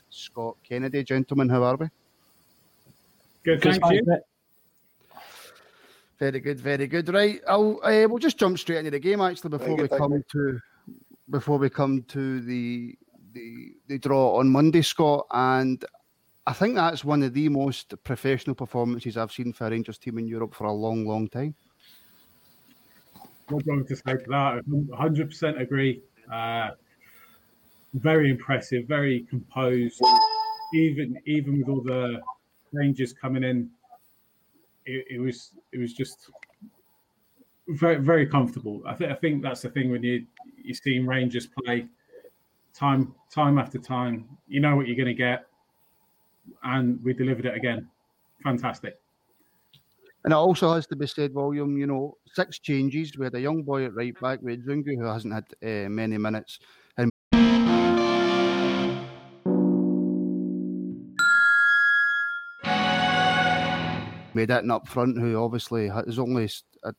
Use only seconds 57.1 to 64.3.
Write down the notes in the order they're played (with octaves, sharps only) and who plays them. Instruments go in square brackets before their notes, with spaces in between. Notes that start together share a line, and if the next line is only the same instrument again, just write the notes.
[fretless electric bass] A#3 [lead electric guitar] C4 E4
[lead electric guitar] F2 [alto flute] F4
[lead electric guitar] C2 D5
[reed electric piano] F#3 B3 D4 F4
[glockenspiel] F6 [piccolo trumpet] G#6
[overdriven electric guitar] E2 G#2 [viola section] C#5 F#5